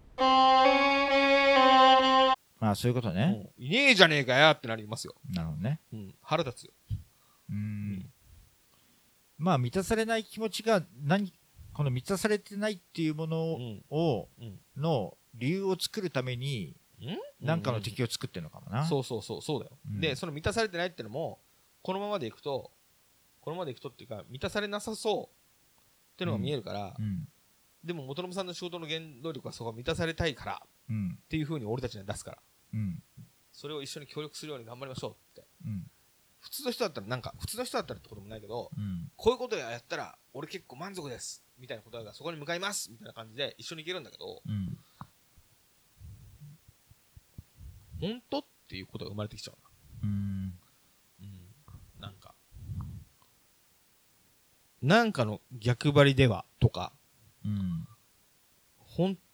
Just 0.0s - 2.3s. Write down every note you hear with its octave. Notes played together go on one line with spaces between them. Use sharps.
C4
C#4
C#4
C4
C4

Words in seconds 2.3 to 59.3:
まあ、そういうことな。ね。うんいねえじゃねえかよってなりますよ。なるほどね。うん。腹立つよ。うん。まあ、満たされない気持ちが、何、この満たされてないっていうもうのん。を、うん。の理由を作るために、うん？何かの敵を作ってるのかもな。そうそうそう、そうだよ。うんで、その満たされてないってのも、このままでいくと、このままでいくとっていうか、満たされなさそうってのが見えるから、うん。でも元信さんの仕事の原動力はそこが満たされたいからうんっていう風に俺たちには出すからうんそれを一緒に協力するように頑張りましょうってうん普通の人だったらなんか普通の人だったらってこともないけどうん。こういうことやったら俺結構満足ですみたいな答えがそこに向かいますみたいな感じで一緒に行けるんだけどうん。本当っていうことが生まれてきちゃうな。うん。うん。なんか、なんかの逆張りではとか、うん。本